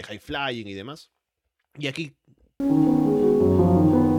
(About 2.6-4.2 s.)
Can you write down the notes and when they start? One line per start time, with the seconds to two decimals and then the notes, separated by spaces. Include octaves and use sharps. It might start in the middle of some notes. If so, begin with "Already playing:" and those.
Already playing: C#4
2.69 D#3
2.87 B3
3.05 G#3
3.22 F#4
3.40 F#2
3.59 F3
3.76 D#3
3.93 B3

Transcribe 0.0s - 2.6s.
high flying y demás. Y aquí